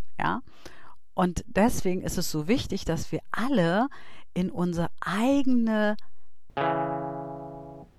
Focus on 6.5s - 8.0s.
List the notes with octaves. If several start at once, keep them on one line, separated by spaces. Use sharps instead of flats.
C#3 E3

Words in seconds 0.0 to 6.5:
Ja. Und deswegen ist es so wichtig, dass wir alle in unsere eigene